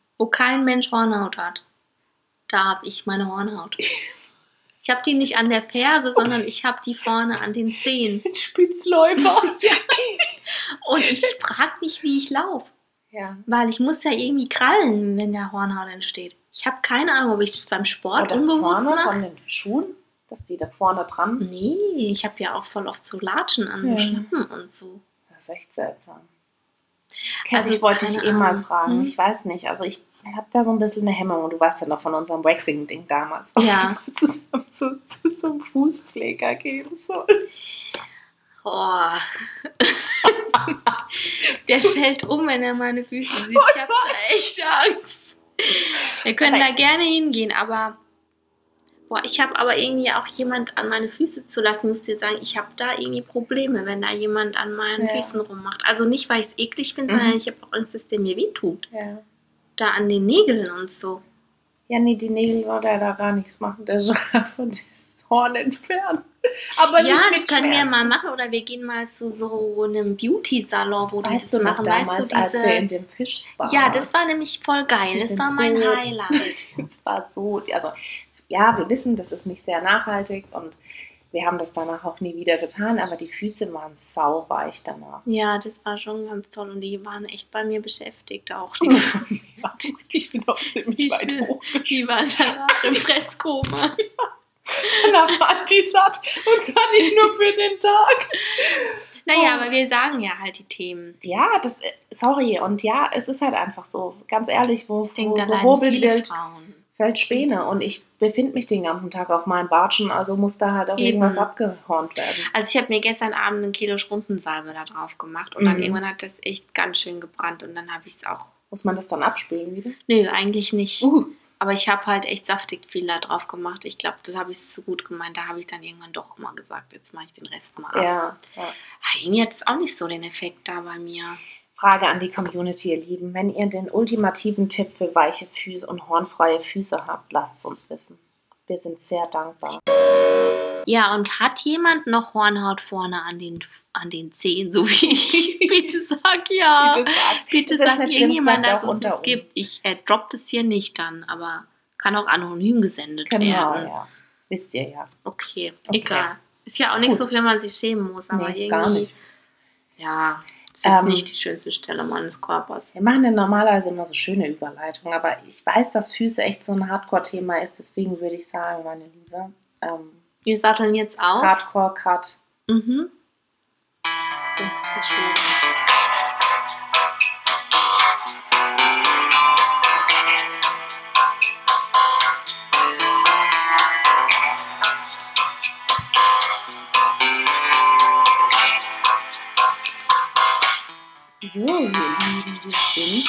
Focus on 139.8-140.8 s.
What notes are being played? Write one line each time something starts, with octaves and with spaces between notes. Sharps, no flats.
A#4 C#5